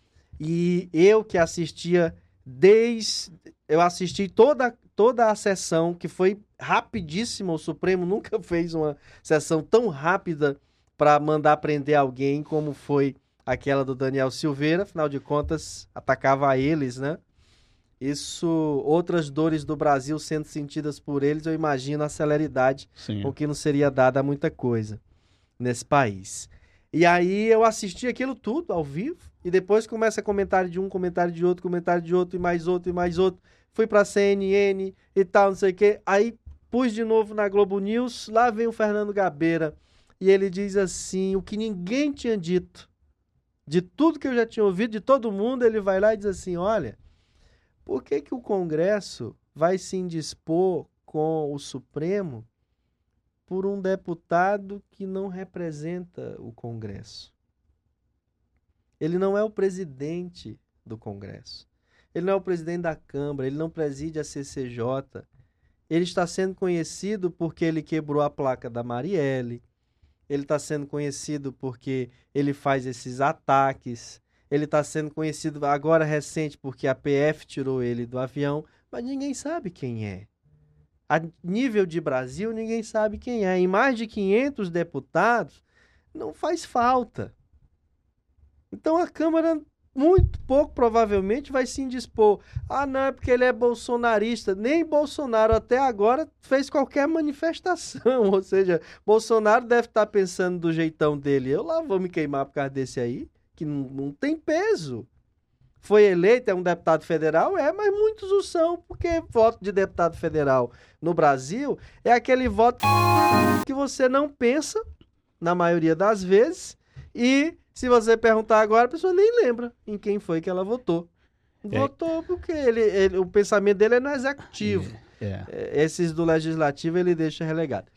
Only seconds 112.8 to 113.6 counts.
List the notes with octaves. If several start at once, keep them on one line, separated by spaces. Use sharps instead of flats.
G#2 F4 G#5 C#6
D#4
G2 B2 G#3 D#4